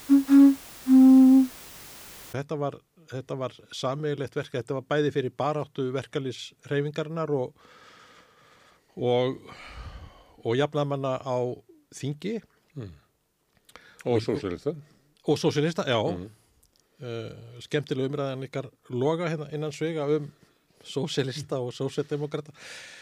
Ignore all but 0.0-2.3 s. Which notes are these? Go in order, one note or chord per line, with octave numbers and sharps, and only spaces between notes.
C#4
C#4
C4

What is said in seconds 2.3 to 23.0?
þetta var, þetta var sameiglegt verk, þetta var bæði fyrir baráttu verkalýs reyfingarinnar og og, og jafnamanna á þingi. Og sósélista og sósínista, já. Mm. skemmtilega umræðan ykkar loga hérna innan svega um sósélista og sóséldemokrata